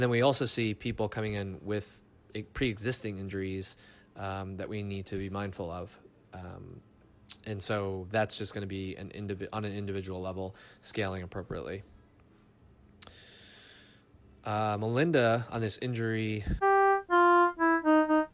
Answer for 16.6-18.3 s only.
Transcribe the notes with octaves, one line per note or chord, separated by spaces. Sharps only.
G4
F4
E4
D#4
D#4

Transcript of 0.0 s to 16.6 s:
then we also see people coming in with pre-existing injuries um, that we need to be mindful of. And so that's just going to be an indivi- on an individual level, scaling appropriately. Uh, Melinda on this injury